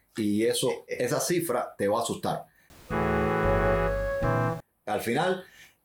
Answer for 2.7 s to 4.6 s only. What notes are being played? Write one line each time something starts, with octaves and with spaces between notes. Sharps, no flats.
D2 A2 E3 F#4 G#4
G1 C#5
A#2 D3 E3 C4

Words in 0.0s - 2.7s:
Y eso, esa cifra te va a asustar.